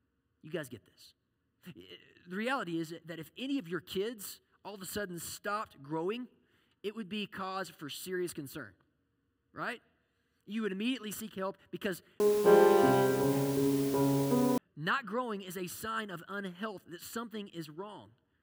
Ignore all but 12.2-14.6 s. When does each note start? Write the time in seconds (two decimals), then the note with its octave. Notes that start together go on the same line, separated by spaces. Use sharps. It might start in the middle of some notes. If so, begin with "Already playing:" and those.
Already playing: G#3
12.45 F3 G3 G#3
12.83 C3
13.20 C#3
13.57 C#3
13.94 C#3
14.31 B3